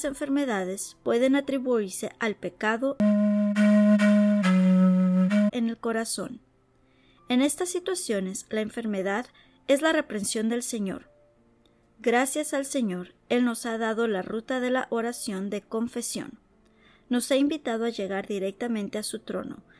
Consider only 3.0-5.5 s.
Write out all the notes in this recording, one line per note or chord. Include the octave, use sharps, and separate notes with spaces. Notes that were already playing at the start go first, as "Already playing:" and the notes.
Already playing: G#3
G#3
G#3
F#3
G#3